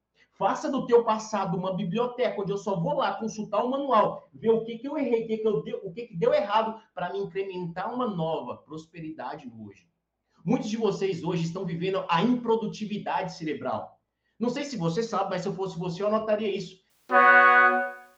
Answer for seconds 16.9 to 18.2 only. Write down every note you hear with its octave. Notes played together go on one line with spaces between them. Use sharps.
B3 F#4 C#5 F#5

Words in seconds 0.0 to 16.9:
Faça do teu passado uma biblioteca onde eu só vou lá consultar o manual, ver o que, que eu errei, o que, que, eu deu, o que, que deu errado para me incrementar uma nova prosperidade no hoje. Muitos de vocês hoje estão vivendo a improdutividade cerebral. Não sei se você sabe, mas se eu fosse você, eu anotaria isso.